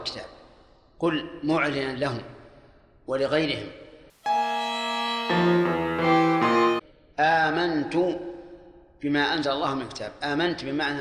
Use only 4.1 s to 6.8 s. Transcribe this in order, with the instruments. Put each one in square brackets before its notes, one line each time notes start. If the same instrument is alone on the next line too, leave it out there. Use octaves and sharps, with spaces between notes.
[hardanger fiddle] A#3 E5 [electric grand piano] G#5
[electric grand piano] D#2 F3 A6
E2
[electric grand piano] E3 C7 [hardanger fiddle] G4 C5
[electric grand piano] A#2 C6 D#6 [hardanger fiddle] D#5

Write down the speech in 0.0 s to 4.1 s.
كتاب. قل معلنا لهم ولغيرهم.